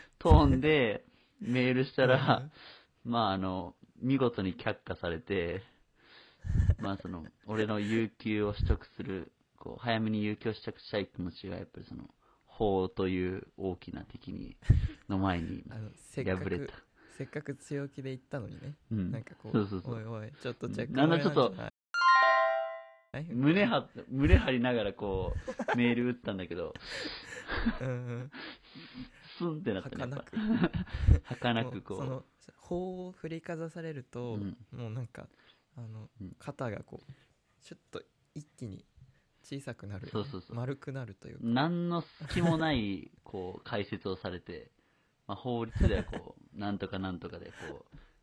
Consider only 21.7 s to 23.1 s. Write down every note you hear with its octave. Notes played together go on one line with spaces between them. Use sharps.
F6
C6
A#6
G5
E5